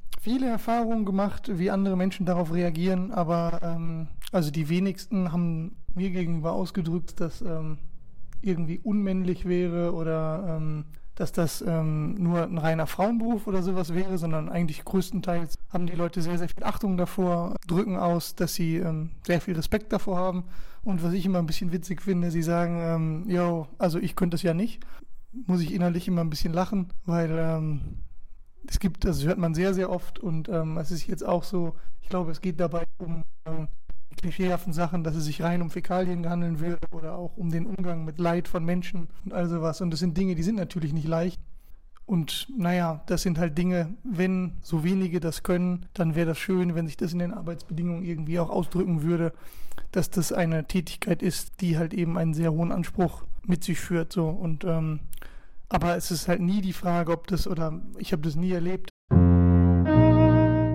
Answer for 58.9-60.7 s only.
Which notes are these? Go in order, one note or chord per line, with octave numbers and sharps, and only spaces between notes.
F2
A#1 D#4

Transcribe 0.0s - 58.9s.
viele Erfahrungen gemacht, wie andere Menschen darauf reagieren, aber ähm, also die wenigsten haben mir gegenüber ausgedrückt, dass ähm, irgendwie unmännlich wäre oder ähm, dass das ähm, nur ein reiner Frauenberuf oder sowas wäre, sondern eigentlich größtenteils haben die Leute sehr, sehr viel Achtung davor, drücken aus, dass sie ähm, sehr viel Respekt davor haben. Und was ich immer ein bisschen witzig finde, sie sagen, ähm, yo, also ich könnte das ja nicht, muss ich innerlich immer ein bisschen lachen, weil ähm, es gibt, das hört man sehr, sehr oft und ähm, es ist jetzt auch so, ich glaube, es geht dabei um ähm, klischeehaften Sachen, dass es sich rein um Fäkalien handeln will oder auch um den Umgang mit Leid von Menschen und all sowas. Und das sind Dinge, die sind natürlich nicht leicht. Und naja, das sind halt Dinge, wenn so wenige das können, dann wäre das schön, wenn sich das in den Arbeitsbedingungen irgendwie auch ausdrücken würde, dass das eine Tätigkeit ist, die halt eben einen sehr hohen Anspruch mit sich führt. So und ähm, aber es ist halt nie die Frage, ob das oder ich habe das nie erlebt,